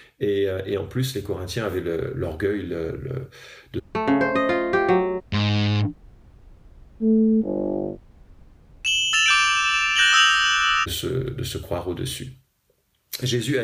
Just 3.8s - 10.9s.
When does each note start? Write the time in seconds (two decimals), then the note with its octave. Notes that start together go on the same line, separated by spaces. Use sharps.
3.95 A3
4.07 C#3
4.21 C5
4.35 D#5
4.49 F4
4.73 G4
4.89 F#3
5.33 G#2
7.01 A3
7.43 G1
8.85 E7 F#7 G7
9.13 E6 A6 E7 F7
9.26 D6 G6 D7
9.96 F#6 G6 A#6 E7 F#7 G7
10.12 D#6 E6 G6 F7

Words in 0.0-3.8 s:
et, euh, en plus les Corinthiens avaient l'orgueil de,